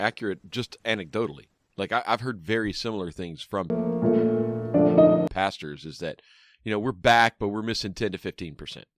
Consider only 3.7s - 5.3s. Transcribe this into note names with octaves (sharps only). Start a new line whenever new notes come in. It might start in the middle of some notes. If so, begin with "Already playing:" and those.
Already playing: F3 A3 A#3
A#2 A3
D3 F3 A3 D4 D5
D#4 D#5